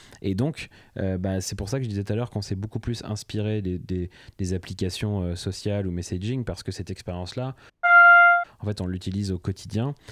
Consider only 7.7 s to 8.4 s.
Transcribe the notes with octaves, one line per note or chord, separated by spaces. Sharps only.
F5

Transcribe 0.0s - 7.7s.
Et donc, bah, c'est pour ça que je disais tout à l'heure qu'on s'est beaucoup plus inspiré des, des, des applications social ou messaging parce que cette expérience-là,